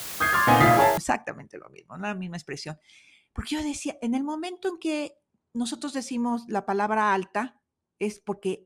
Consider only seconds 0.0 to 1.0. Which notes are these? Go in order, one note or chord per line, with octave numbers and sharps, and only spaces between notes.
D#6 G6 G#6 C7
C6 D6 F6 G#6 A6
A#2 B3 C4 D#4 D#5 G#5
E1 A2 F4 D#6 B6 C7
E4 G#4 A#4 C#5 A5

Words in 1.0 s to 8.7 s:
exactamente lo mismo, la misma expresión. Porque yo decía, en el momento en que nosotros decimos la palabra alta, es porque